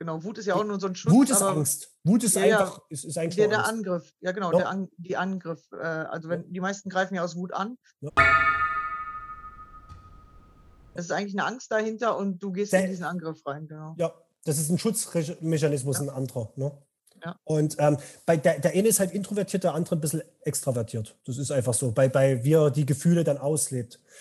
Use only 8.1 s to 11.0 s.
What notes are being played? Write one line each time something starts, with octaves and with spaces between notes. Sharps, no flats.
D#6 F6 A6 B6 C#7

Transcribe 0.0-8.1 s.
Genau, Wut ist ja auch nur so ein Schutz. Wut ist Angst. Wut ist ja, einfach, ist, ist eigentlich der, der Angriff. Ja, genau, ja. der An die Angriff. Äh, also wenn die meisten greifen ja aus Wut an, ja.